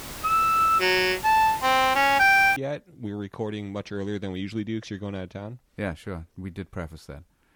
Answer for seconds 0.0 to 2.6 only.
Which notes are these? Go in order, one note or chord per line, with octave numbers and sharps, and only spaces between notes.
E6
F#3
A5
C4
C#4
G5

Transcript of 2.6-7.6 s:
yet. We're recording much earlier than we usually do because you're going out of town. Yeah, sure. We did preface that.